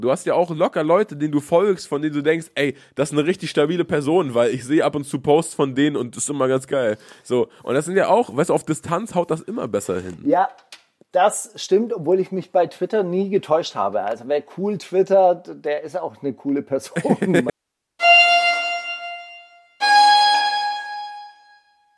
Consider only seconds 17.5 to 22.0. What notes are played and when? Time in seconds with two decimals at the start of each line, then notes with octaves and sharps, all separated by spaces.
18.00 F5
19.81 G#5